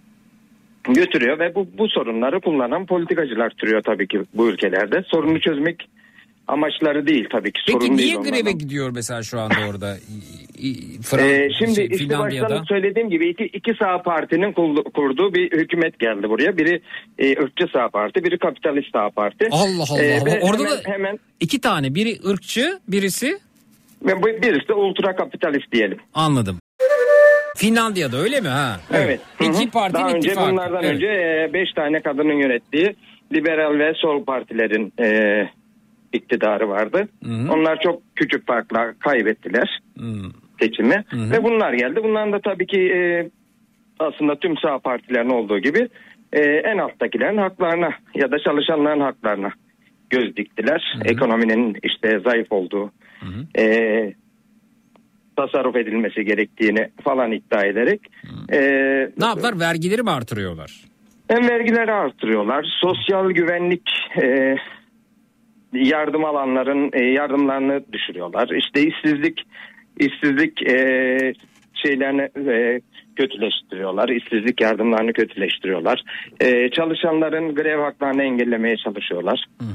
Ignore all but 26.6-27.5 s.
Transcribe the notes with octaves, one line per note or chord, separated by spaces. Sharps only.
C5
D5
B4
D5